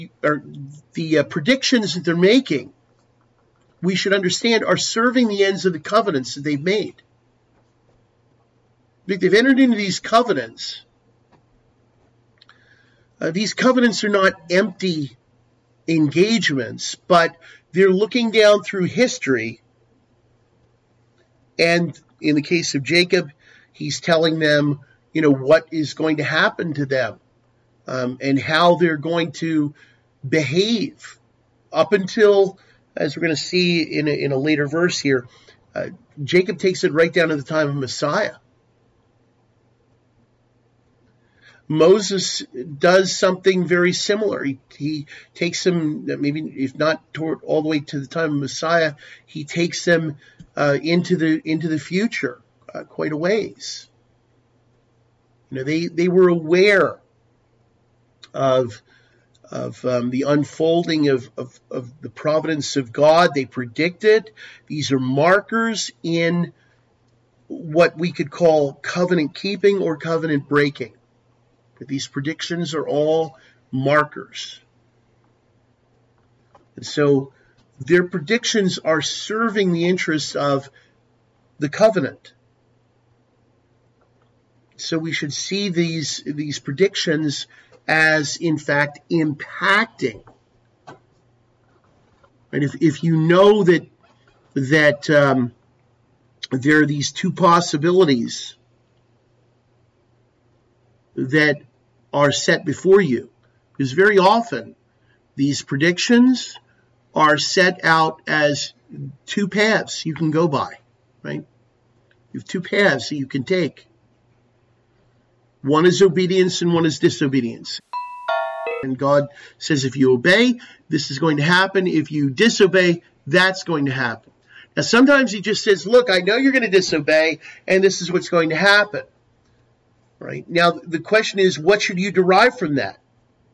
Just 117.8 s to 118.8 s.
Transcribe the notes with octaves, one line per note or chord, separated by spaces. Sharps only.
B5
E5 F5 G5 A#5 C#6 F6
A#4 B4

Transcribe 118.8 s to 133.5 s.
And God says if you obey, this is going to happen. If you disobey, that's going to happen. Now sometimes he just says, look, I know you're going to disobey and this is what's going to happen. Right? Now the question is, what should you derive from that?